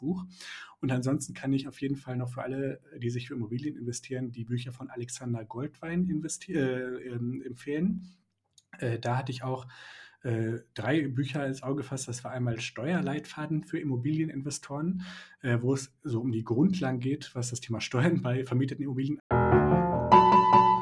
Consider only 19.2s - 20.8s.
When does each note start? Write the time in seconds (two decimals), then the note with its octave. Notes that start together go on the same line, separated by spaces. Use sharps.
19.31 E1
19.52 D2
19.71 F3
19.92 E1
20.12 F#3 A5 B5
20.32 F#3 A5 B5
20.53 F#3 A5 B5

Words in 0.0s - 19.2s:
Buch. Und ansonsten kann ich auf jeden Fall noch für alle, die sich für Immobilien investieren, die Bücher von Alexander Goldwein investieren, äh, empfehlen. Äh, da hatte ich auch äh, drei Bücher ins Auge gefasst. Das war einmal Steuerleitfaden für Immobilieninvestoren, äh, wo es so um die Grundlagen geht, was das Thema Steuern bei vermieteten Immobilien